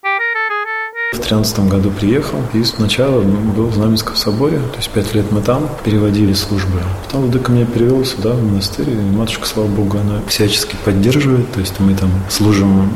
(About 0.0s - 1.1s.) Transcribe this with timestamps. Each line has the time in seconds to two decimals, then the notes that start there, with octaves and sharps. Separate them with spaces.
0.04 G4
0.19 A#4
0.35 A4
0.50 G#4
0.65 A4
0.95 A#4